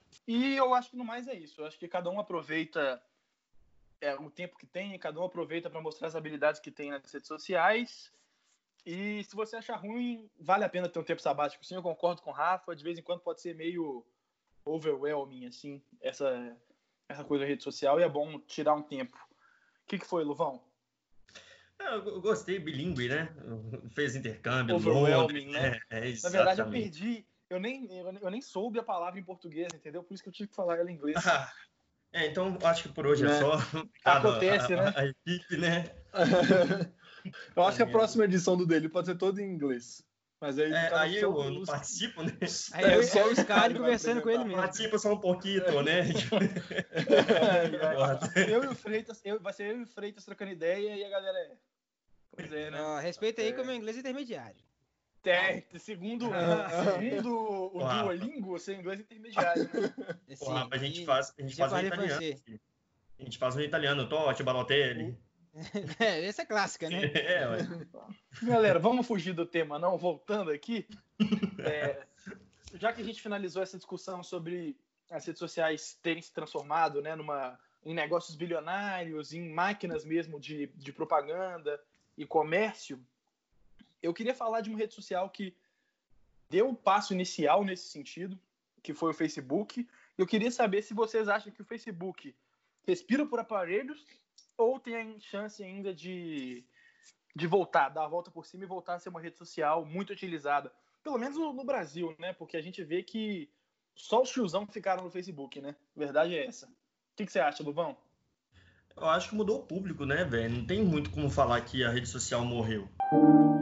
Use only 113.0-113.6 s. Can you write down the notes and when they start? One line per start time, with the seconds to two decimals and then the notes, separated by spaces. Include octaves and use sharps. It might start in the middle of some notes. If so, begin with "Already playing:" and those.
Already playing: G5
113.12 D#3 A#3 D4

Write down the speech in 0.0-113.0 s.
E eu acho que no mais é isso. Eu acho que cada um aproveita é, o tempo que tem, cada um aproveita para mostrar as habilidades que tem nas redes sociais e se você achar ruim, vale a pena ter um tempo sabático. Sim, eu concordo com o Rafa. De vez em quando pode ser meio overwhelming, assim, essa, essa coisa da rede social. E é bom tirar um tempo. O que, que foi, Luvão? Eu gostei, bilíngue, né? Fez intercâmbio. Overwhelming, né? É, é, Na verdade, eu perdi. Eu nem, eu, nem soube a palavra em português, entendeu? Por isso que eu tive que falar ela em inglês. É, então acho que por hoje é, é só. Acontece, a, né? A, a equipe, né? eu acho que a próxima edição do dele pode ser toda em inglês. Mas aí, é, aí eu não participo, né? Aí é, só o Sky conversando com ele mesmo. Participa só um pouquinho, né? eu e o Freitas, eu, vai ser eu e o Freitas trocando ideia e a galera é. Pois é, né? Respeita aí é. como é inglês intermediário. É, segundo, segundo o Duolingo, você é inglês intermediário. Né? Porra, mas a gente faz, a gente faz um italiano. A gente faz um italiano, Totti, Balotelli. É, essa é clássica, né? É, Galera, vamos fugir do tema, não? Voltando aqui. É, já que a gente finalizou essa discussão sobre as redes sociais terem se transformado né, numa, em negócios bilionários, em máquinas mesmo de, de propaganda e comércio, eu queria falar de uma rede social que deu um passo inicial nesse sentido, que foi o Facebook. Eu queria saber se vocês acham que o Facebook respira por aparelhos ou tem chance ainda de, de voltar, dar a volta por cima e voltar a ser uma rede social muito utilizada. Pelo menos no, Brasil, né? Porque a gente vê que só os tiozão ficaram no Facebook, né? Verdade é essa. O que, que você acha, Luvão? Eu acho que mudou o público, né, velho? Não tem muito como falar que a rede social morreu.